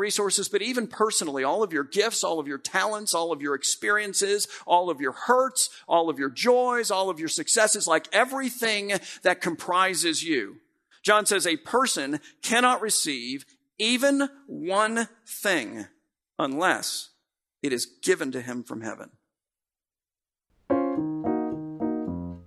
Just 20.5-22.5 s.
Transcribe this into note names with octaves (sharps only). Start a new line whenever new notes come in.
C#4 F4 C5
D#3
A#3 D#4 F#4
D#3
A#3 D#4 F#4
F2